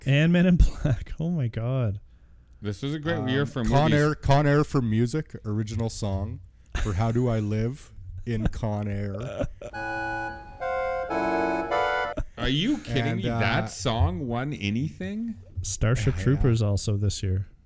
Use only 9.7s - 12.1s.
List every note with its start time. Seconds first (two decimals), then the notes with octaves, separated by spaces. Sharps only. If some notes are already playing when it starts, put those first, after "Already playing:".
9.74 A2 G#5 F#6
10.61 C5 F5 F#5
11.10 F#2 A#2 E4 A4 F#5 G#5
11.71 A4 B4 D5 F5 F#5 B5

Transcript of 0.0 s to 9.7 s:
and Men in Black. Oh my God. This was a great year for Um, Con movies. Air, Con Air for music, original song for "How Do I Live" in Con Air.